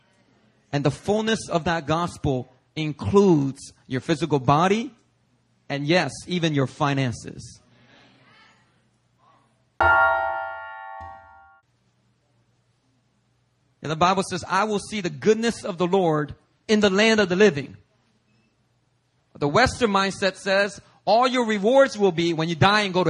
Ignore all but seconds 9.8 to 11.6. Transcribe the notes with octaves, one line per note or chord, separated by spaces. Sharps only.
E5 G5 A5 A#5 C#6 F6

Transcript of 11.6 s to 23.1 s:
And the Bible says, I will see the goodness of the Lord in the land of the living. The Western mindset says, all your rewards will be when you die and go to